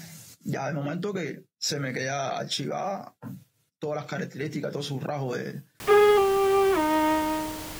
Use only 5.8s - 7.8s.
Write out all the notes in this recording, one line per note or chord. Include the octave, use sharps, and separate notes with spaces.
G#4
G4
D#4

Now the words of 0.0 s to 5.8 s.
ya de momento que se me queda archivada todas las características, todos sus rasgos de,